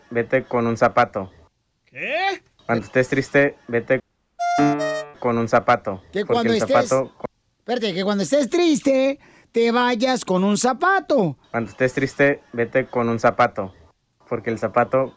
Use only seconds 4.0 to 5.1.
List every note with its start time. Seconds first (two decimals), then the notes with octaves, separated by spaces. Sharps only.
4.39 F5
4.58 D3
4.78 D#5